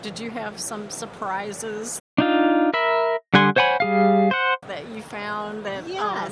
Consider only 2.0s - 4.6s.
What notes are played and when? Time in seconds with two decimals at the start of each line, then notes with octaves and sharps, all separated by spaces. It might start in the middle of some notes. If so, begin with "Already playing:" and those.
2.18 D4 D#4 F4
2.74 A#4 E5 B5
3.34 D3 G3 F#5 G#5 C6
3.56 C5 C#5 F#5 G#5 B5
3.80 G3 G#4 F5
4.31 C5 F#5